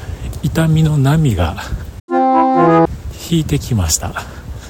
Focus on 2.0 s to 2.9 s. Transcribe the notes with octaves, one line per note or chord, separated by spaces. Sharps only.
C4 F4
E4
E3 F4
G#4